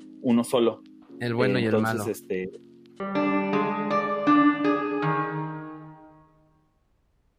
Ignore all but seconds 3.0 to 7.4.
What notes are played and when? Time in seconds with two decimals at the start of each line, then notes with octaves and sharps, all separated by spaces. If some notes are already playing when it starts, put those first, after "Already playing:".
Already playing: G3
3.15 D4
3.53 G#3
3.90 D5
4.27 D4
4.64 G#4
5.02 D#3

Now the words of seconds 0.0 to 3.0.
uno solo. El bueno y el malo. Este,